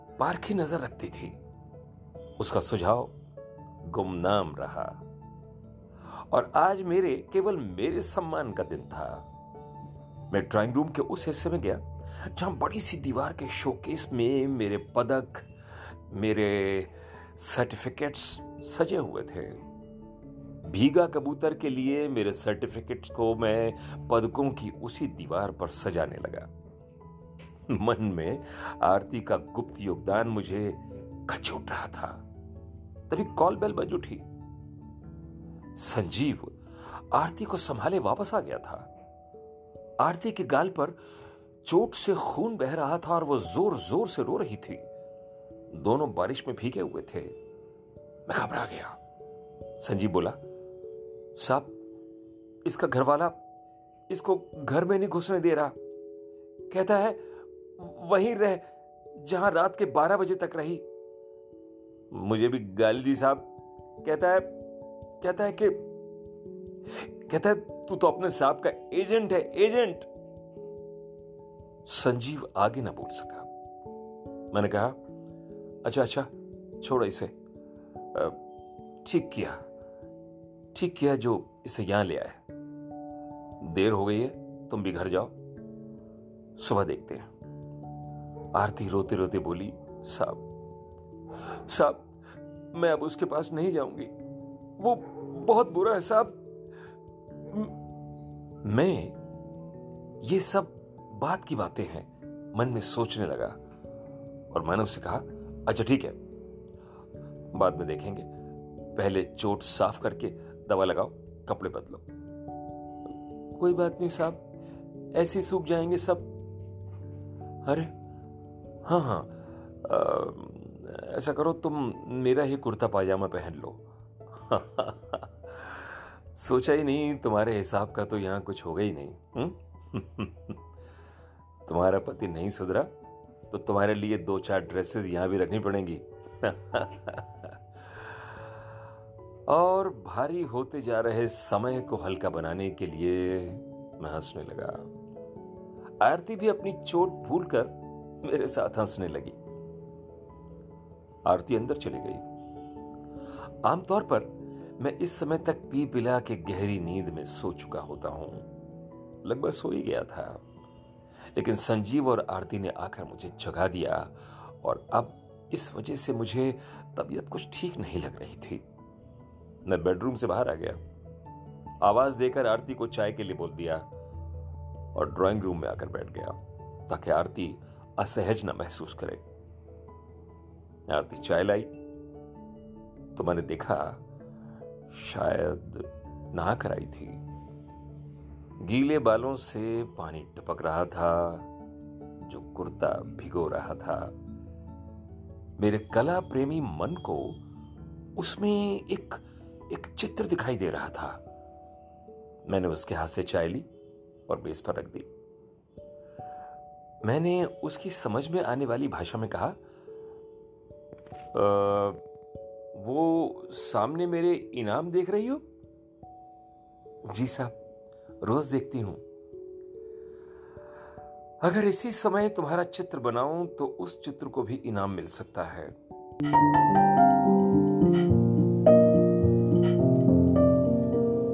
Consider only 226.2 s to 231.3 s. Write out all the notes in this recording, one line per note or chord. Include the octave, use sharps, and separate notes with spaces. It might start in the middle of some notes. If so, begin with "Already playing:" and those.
Already playing: D3
A#5
D3
A5
G3
G5
C4 F5
G3
D3
F3
A#2
F3
A#3 D#5
F3
A#2
F3
C3
F2
C3 D5
A#3
A#3